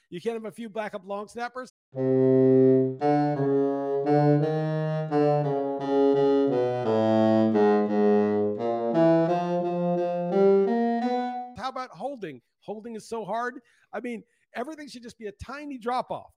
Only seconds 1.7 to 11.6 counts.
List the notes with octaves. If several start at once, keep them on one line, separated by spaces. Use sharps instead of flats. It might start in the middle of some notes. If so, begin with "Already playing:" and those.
C3
D3
C#3
D3
D#3
D3
C#3
C#3
C#3
B2
A2
G#2
G#2
A#2
E3
F3
F3
F3
G3
A#3
B3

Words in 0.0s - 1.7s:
You can't have a few backup long snappers.